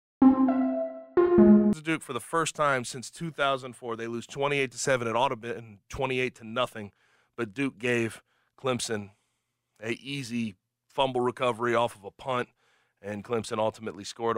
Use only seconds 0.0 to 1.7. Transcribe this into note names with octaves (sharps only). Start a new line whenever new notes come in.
C4
E5
F4
G#3